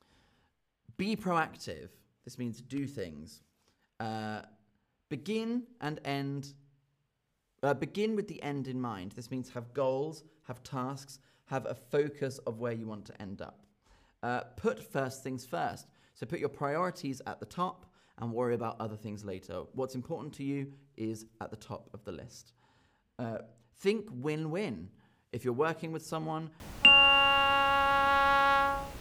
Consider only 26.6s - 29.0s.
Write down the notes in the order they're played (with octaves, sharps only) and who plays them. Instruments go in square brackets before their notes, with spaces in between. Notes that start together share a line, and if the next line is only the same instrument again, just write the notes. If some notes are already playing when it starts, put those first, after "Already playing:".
[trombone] C#4 [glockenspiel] F7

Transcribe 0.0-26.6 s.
Be proactive. This means do things. Uh, begin and end. Uh, begin with the end in mind. This means have goals, have tasks, have a focus of where you want to end up. Uh, put first things first. So put your priorities at the top and worry about other things later. What's important to you is at the top of the list. Uh, think win win. If you're working with someone,